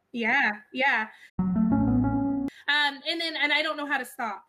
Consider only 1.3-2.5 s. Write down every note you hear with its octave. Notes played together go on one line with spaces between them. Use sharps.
F#3
A3
A1 A2 C#4
B3
C#4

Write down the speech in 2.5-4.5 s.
Um, and then, and I don't know how to stop.